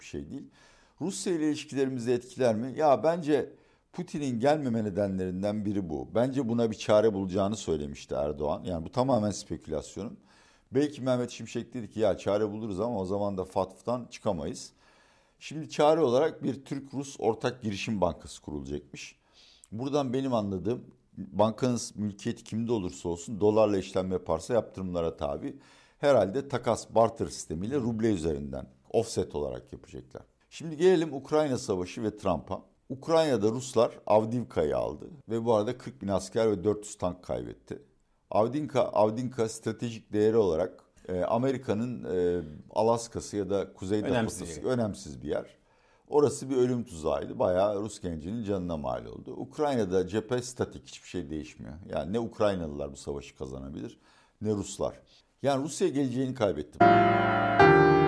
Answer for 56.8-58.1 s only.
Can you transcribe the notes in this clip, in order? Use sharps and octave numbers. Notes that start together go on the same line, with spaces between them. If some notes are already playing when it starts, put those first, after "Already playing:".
Already playing: A#1 A2 G3 F4
D#2 D3 F3 G4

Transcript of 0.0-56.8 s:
şey değil. Rusya ile ilişkilerimizi etkiler mi? Ya bence Putin'in gelmeme nedenlerinden biri bu. Bence buna bir çare bulacağını söylemişti Erdoğan. Yani bu tamamen spekülasyonum. Belki Mehmet Şimşek dedi ki ya çare buluruz ama o zaman da FATF'tan çıkamayız. Şimdi çare olarak bir Türk-Rus ortak girişim bankası kurulacakmış. Buradan benim anladığım bankanız mülkiyeti kimde olursa olsun dolarla işlem yaparsa yaptırımlara tabi. Herhalde takas barter sistemiyle ruble üzerinden offset olarak yapacaklar. Şimdi gelelim Ukrayna Savaşı ve Trump'a. Ukrayna'da Ruslar Avdivka'yı aldı ve bu arada 40 bin asker ve 400 tank kaybetti. Avdinka, Avdinka stratejik değeri olarak e, Amerika'nın e, Alaska'sı ya da Kuzey Dakota'sı önemsiz bir yer. Orası bir ölüm tuzağıydı. Bayağı Rus gencinin canına mal oldu. Ukrayna'da cephe statik hiçbir şey değişmiyor. Yani ne Ukraynalılar bu savaşı kazanabilir ne Ruslar. Yani Rusya geleceğini kaybetti